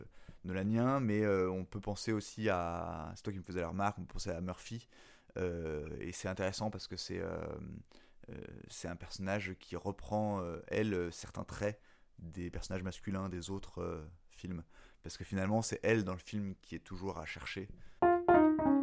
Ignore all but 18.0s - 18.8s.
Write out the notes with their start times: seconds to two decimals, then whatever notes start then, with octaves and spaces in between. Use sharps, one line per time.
18.02 F4
18.28 F4
18.34 D#4
18.59 D#4
18.65 C#4